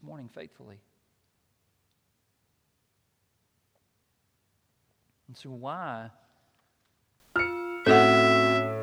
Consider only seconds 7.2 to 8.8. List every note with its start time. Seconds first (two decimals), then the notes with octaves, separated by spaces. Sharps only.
7.36 F4 E6 F6 C#7
7.86 A2 C4 C#4 F#4 A4 E5 F#5